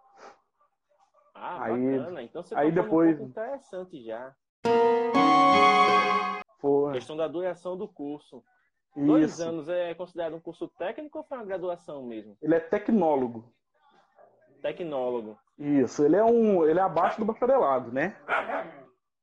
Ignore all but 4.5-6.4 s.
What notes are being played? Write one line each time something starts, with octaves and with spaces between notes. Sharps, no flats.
A#3 B3
D#3 C#4 F#5 C6 C#6
G3 G#4
C5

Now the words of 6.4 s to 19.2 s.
Foi. questão da duração do curso. Isso. Dois anos é considerado um curso técnico ou foi uma graduação mesmo? Ele é tecnólogo. Tecnólogo. Isso, ele é um. Ele é abaixo do bacharelado, né?